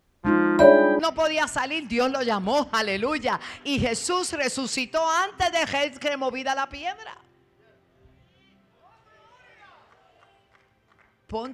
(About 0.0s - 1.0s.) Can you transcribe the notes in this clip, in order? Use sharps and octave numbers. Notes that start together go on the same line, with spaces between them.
F3 G#3 D#4 F4
G3 D4 G#4 C#5 D5 E5 G5 B5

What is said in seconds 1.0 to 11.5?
no podía salir, Dios lo llamó. Aleluya. Y Jesús resucitó antes de ser removida la piedra. Pon